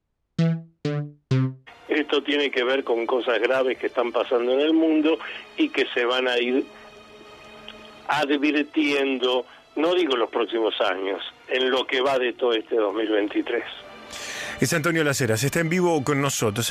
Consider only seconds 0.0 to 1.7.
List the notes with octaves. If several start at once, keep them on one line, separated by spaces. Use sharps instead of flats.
E3
D3
C3